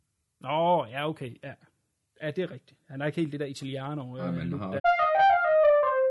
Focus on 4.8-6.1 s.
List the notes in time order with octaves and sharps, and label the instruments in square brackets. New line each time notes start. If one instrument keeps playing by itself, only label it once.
[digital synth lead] F5
D#5
G5
F5
D#5
D5
C5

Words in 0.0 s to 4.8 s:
Nå, ja, okay, ja. Ja, det er rigtigt. Han er ikke helt det der italiano. nej, øh, men look har der.